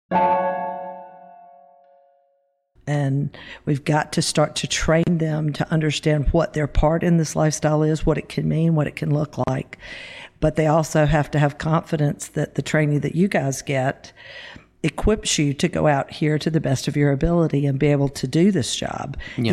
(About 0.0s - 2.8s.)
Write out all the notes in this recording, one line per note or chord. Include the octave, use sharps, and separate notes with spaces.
C#5 F5 F#5 A5